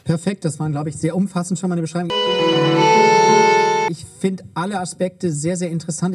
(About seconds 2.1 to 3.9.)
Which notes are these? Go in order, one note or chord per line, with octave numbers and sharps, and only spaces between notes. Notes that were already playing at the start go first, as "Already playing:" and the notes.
Already playing: G#3 B4
F#3
E3
D3
E3
F#3 A4
G#3
F#3
G#3